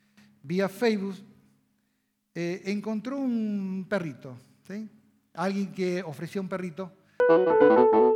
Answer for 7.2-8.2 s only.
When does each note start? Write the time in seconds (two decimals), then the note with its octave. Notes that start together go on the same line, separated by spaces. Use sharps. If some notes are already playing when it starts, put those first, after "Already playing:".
Already playing: B4
7.29 E3
7.37 F#3
7.46 E3
7.50 A4
7.60 D3 B4
7.70 A2
7.76 B2 A4
7.92 A2 A4
8.00 B2